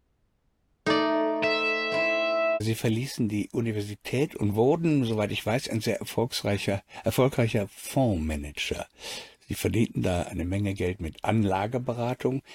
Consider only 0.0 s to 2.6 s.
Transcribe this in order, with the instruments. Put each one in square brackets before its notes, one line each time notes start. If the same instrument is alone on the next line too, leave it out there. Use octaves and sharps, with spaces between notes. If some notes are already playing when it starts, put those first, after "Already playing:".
[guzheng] A3 [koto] D#4 D5
[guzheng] C4 [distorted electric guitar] E5
[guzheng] C4 E4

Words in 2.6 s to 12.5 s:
Sie verließen die Universität und wurden, soweit ich weiß, ein sehr erfolgreicher, erfolgreicher Fondsmanager. Sie verdienten da eine Menge Geld mit Anlageberatung.